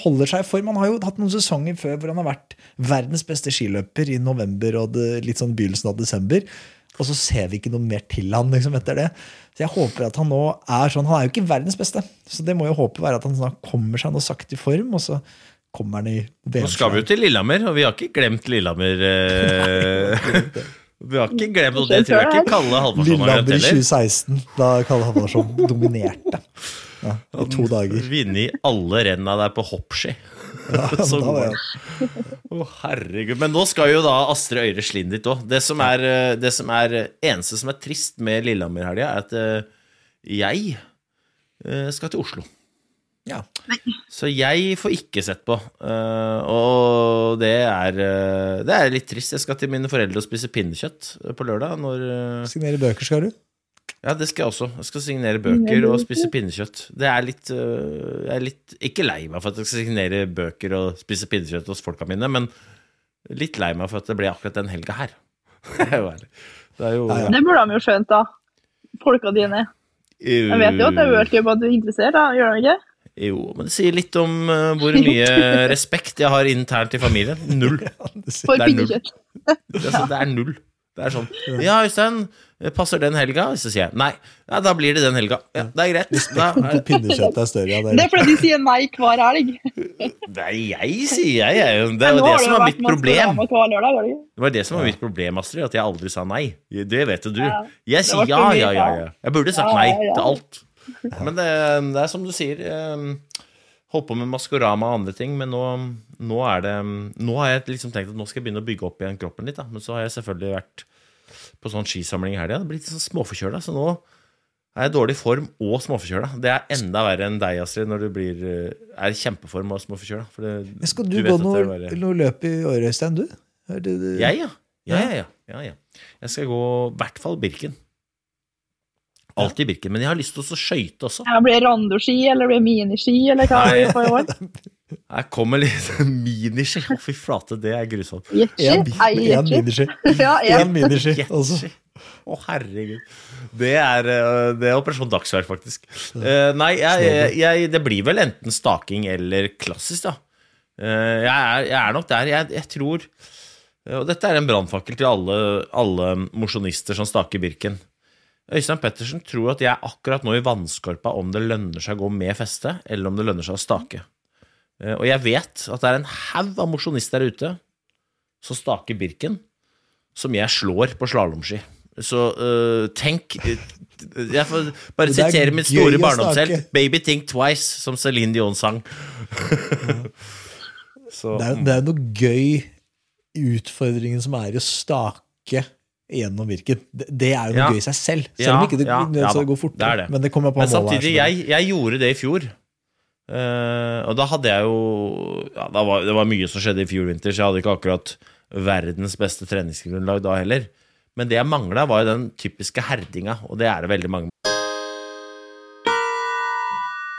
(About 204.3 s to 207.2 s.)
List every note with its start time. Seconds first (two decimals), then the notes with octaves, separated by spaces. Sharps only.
204.45 D#4 G#4 C5
205.87 A#4 B5 D6 F#6 A#6